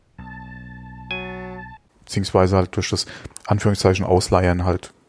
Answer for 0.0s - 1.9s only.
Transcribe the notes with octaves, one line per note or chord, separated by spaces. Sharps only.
B1 A5
F#3 G#5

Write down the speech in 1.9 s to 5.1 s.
beziehungsweise halt durch das Anführungszeichen Ausleiern halt